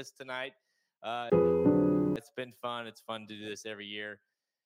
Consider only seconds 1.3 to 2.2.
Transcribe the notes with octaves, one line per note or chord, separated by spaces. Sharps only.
F2 G#4 B4
D3 F#3 D4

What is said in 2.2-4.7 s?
it's been fun. It's fun to do this every year.